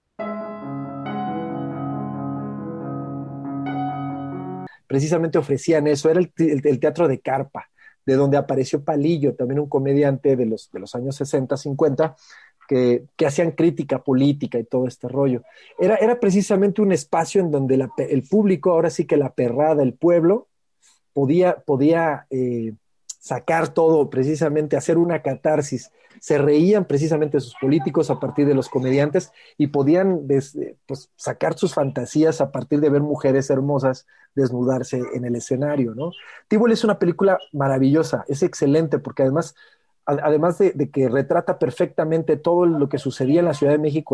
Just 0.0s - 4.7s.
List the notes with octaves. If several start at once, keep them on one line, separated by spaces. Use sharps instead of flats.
G#3 E5
G#3
C#3
C#3
G#3 F#5
E3
C#3
C#3
G#3
C#3
G#3
E3
C#3
C#3
C#3
C#3
C#3 F#5
C#3
C#3
F#3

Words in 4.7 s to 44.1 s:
precisamente ofrecían eso, era el, teatro de carpa, de donde apareció Palillo, también un comediante de los, de los años 60, 50, que, que, hacían crítica política y todo este rollo. Era, era precisamente un espacio en donde el público, ahora sí que la perrada, el pueblo, podía, podía eh, sacar todo, precisamente hacer una catarsis. Se reían precisamente sus políticos a partir de los comediantes y podían pues, sacar sus fantasías a partir de ver mujeres hermosas desnudarse en el escenario, ¿no? Tibol es una película maravillosa, es excelente porque además además de, de, que retrata perfectamente todo lo que sucedía en la Ciudad de México